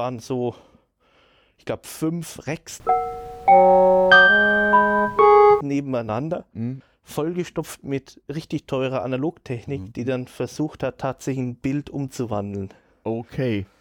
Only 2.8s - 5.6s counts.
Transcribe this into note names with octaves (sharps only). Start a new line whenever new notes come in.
A#4 F#5
F#3 G5
F#5 D6 D#6 G6
G#3
B5
G#4 A4 C#6